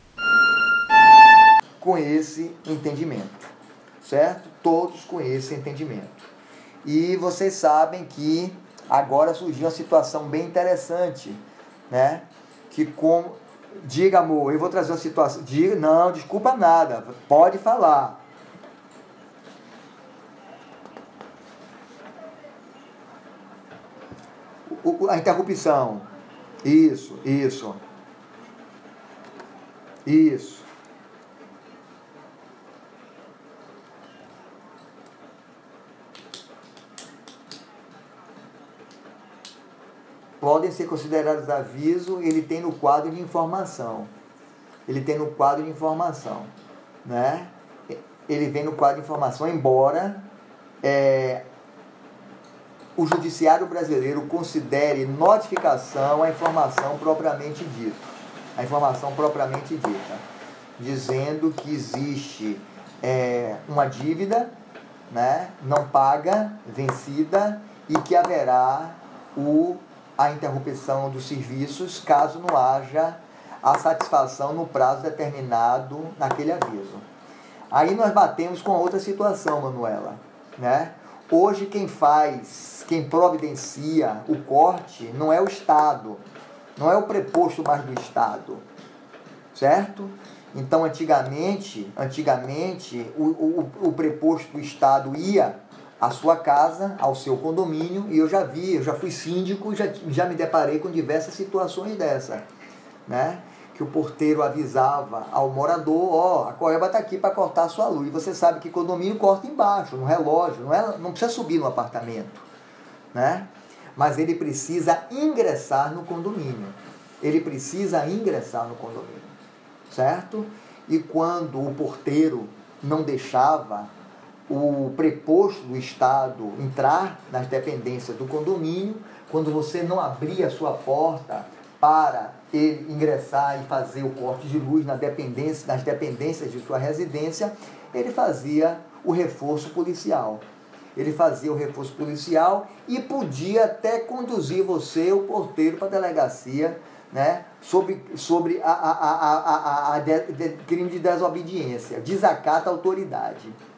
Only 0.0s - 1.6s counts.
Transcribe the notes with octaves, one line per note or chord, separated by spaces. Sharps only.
F6
A5